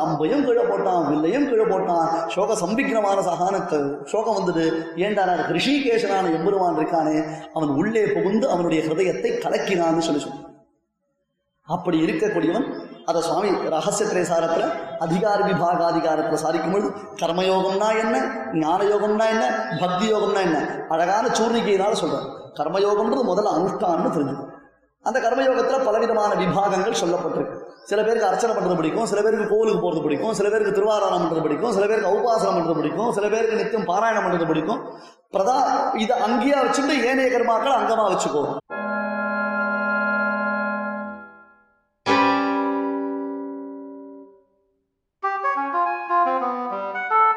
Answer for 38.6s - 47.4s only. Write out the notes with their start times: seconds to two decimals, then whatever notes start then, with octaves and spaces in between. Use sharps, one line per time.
38.71 E2 G3 G#3 G#5 C6 F6
42.06 G3 C#4 G4 B4 C5 D5
45.23 G4
45.44 C#5
45.56 C#4
45.73 F4
45.85 G#5
46.09 F4
46.26 C4
46.41 B3
46.71 G3
46.95 F#5
47.10 A4